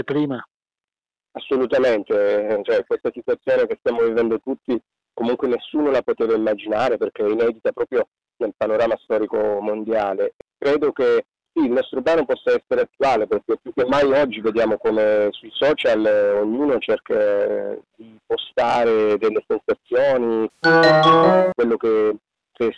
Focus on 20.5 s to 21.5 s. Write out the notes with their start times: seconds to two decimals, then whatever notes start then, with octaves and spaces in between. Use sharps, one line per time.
20.64 E3 F#6
20.83 D#3 D#5
21.03 E3 C#6
21.22 F#3 D#5